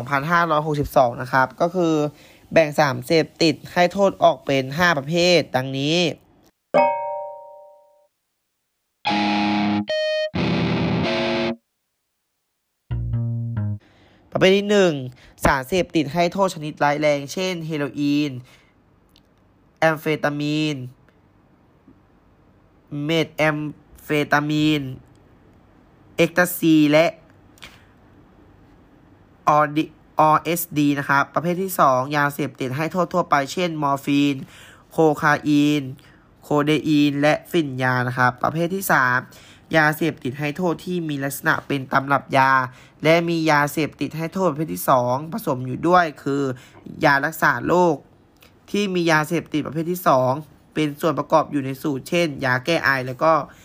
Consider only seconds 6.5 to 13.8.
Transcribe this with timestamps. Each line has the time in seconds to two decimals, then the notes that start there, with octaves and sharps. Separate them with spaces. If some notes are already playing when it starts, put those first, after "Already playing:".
6.74 C#5 D5 G5 A#5
9.07 G#3 D#4 F#4 E5 F5 G#5
9.90 D#5
10.35 F2 B2 E3 G3
11.04 A#3 F4 C#5 E5
12.91 A#1
13.13 A#2
13.57 G#2